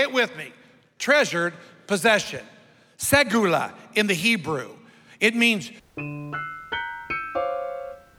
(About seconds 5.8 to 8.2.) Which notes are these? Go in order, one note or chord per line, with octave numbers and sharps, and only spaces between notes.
D3 D#7 E7
E6 F#6 C7
A#5 F#6 G6 B6 C#7 G7
E6 G6 C#7 D#7
C5 C#5 F5 D6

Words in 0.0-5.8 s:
it with me, treasured possession. Segula in the Hebrew. It means